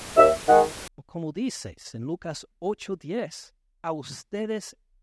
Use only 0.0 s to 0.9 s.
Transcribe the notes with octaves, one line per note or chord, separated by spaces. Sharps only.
D#2 E5
D#3 G#3 F#5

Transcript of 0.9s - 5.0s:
como dices en Lucas 8:10, a ustedes